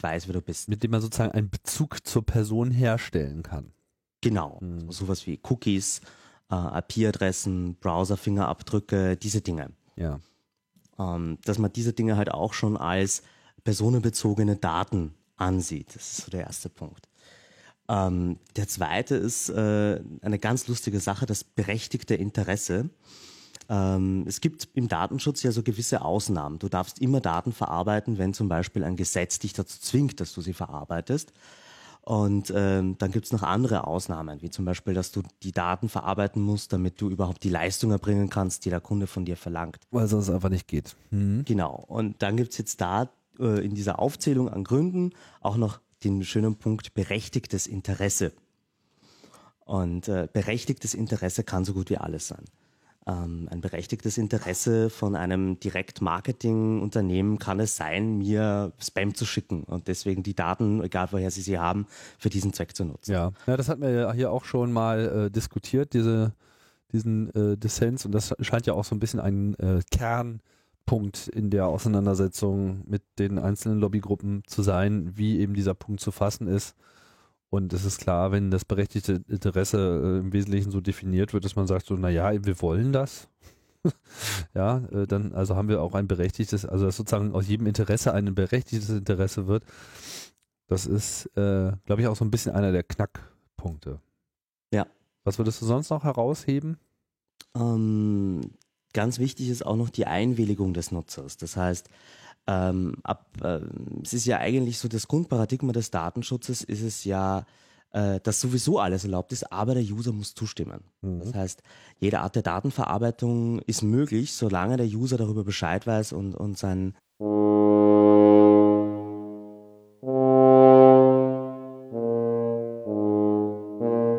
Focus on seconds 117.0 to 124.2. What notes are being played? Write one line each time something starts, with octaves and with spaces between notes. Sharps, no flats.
G#2
C3
A#2
G#2
A#2